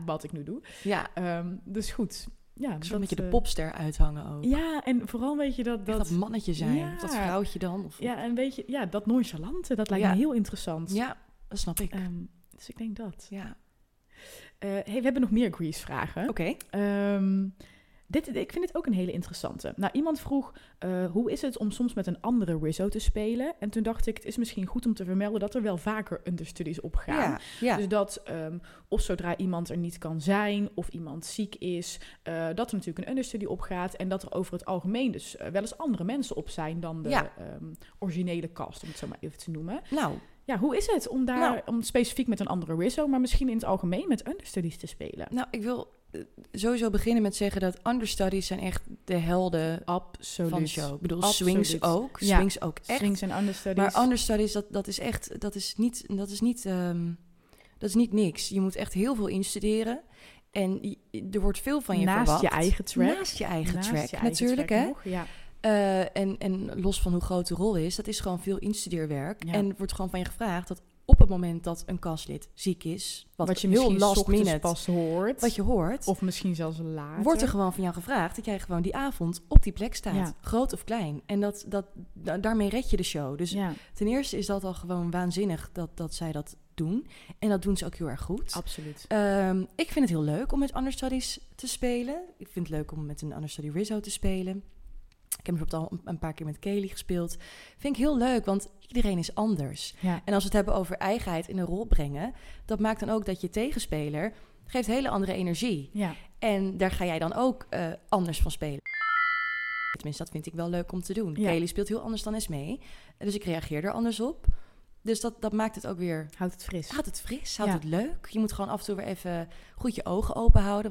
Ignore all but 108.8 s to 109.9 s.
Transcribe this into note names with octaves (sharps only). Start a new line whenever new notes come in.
C7
A6
E6
F6
B6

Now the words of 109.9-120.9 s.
Tenminste, dat vind ik wel leuk om te doen. Ja. Kelly speelt heel anders dan Esmee. Dus ik reageer er anders op. Dus dat, dat maakt het ook weer... Houdt het fris. Houdt het fris, houdt Ja. het leuk. Je moet gewoon af en toe weer even goed je ogen open houden.